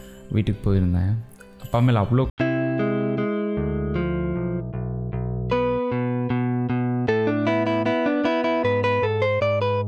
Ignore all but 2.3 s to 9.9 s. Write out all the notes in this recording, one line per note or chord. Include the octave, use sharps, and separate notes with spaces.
C3 E4
G#3
G#3
D2
F3
B1
B1
B1
B3 B4
B2
B2
B2
A2 A4
D4
B3 E4
E4
B3 E4
D4
B3 E4
E4
G#2 B4
B4
G#2 A4
C5
G#2 D5
B4